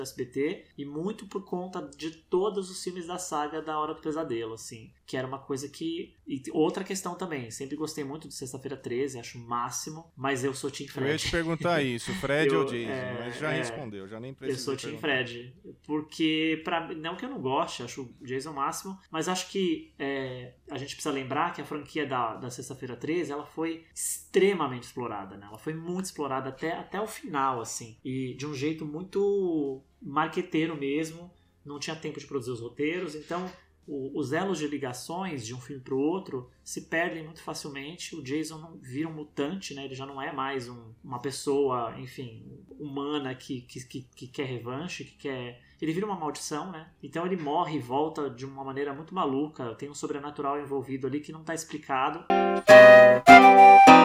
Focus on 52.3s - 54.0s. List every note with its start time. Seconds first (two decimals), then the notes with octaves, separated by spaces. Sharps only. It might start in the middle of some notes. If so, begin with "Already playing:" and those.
Already playing: G3 C4 F4
52.68 B2 G#3 C4 G4 B4 D#5
53.27 G3 C4 G4 B4 D5 F5
53.42 G5
53.57 G5
53.87 F3 C4 D#4 B4 D5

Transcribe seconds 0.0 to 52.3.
do SBT e muito por conta de todos os filmes da saga da Hora do Pesadelo, assim. Que era uma coisa que. E outra questão também, sempre gostei muito de Sexta-feira 13, acho o máximo, mas eu sou Team Fred. Eu ia te perguntar isso, Fred eu, ou Jason, é, mas já é, respondeu, já nem precisa. Eu sou Team Fred, porque, pra, não que eu não goste, acho o Jason o máximo, mas acho que é, a gente precisa lembrar que a franquia da, da Sexta-feira 13 ela foi extremamente explorada, né? Ela foi muito explorada até, até o final, assim, e de um jeito muito marqueteiro mesmo, não tinha tempo de produzir os roteiros, então o, os elos de ligações de um filme para o outro se perdem muito facilmente. O Jason vira um mutante, né? Ele já não é mais um, uma pessoa, enfim, humana que, que, que, que quer revanche, que quer ele vira uma maldição, né? Então ele morre e volta de uma maneira muito maluca. Tem um sobrenatural envolvido ali que não está explicado.